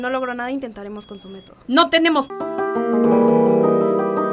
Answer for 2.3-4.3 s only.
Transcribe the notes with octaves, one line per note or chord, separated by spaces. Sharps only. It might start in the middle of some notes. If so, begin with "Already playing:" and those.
Already playing: G4
E4
G4
A#3
G#3
E3
G3
E3
G3
D#4
E4
G4
D#4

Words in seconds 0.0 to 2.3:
no logro nada, intentaremos con su método. No tenemos